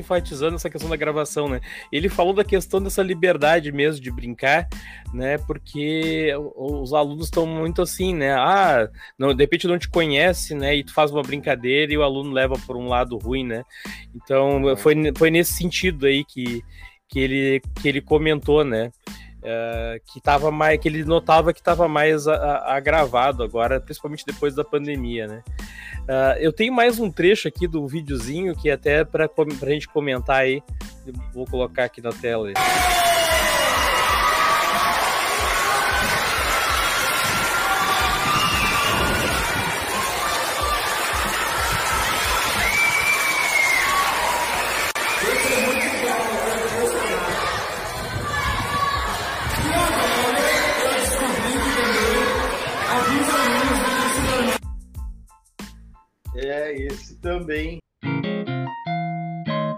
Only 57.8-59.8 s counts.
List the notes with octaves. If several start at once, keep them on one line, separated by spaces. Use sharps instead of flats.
A2 C#3 E3 A#4
F3 G#3 C4 C#5
C3 C4 F4
A#5
E3 F5
D#3 A3 C#5 D#5 C6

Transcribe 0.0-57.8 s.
enfatizando essa questão da gravação, né? Ele falou da questão dessa liberdade mesmo de brincar, né? Porque os alunos estão muito assim, né? Ah, não, de repente não te conhece, né? E tu faz uma brincadeira e o aluno leva por um lado ruim, né? Então foi, foi nesse sentido aí que, que, ele, que ele comentou, né? Uh, que tava mais que ele notava que estava mais agravado agora, principalmente depois da pandemia, né? Uh, eu tenho mais um trecho aqui do videozinho que até para a gente comentar aí, vou colocar aqui na tela. Aí. Também.